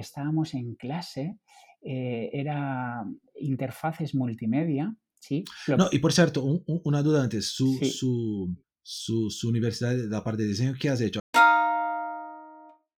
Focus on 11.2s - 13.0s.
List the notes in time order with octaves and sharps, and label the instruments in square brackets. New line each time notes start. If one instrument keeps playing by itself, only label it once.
[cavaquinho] D#4 F5 D#6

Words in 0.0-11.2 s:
estábamos en clase, eh, era interfaces multimedia Sí. No, y por cierto, una duda antes, su, su, su, universidad de la parte de diseño, ¿qué has hecho?